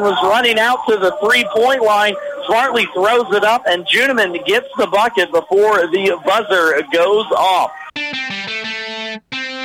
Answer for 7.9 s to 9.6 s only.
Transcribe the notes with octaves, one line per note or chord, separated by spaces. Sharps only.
D4
C4
G3
A3
A3
C4